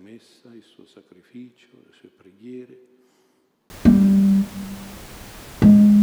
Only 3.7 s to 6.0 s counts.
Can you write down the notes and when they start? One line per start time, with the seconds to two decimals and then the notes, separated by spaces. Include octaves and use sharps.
3.85 G3
5.62 G#3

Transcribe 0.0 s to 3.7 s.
messa, il suo sacrificio, le sue preghiere,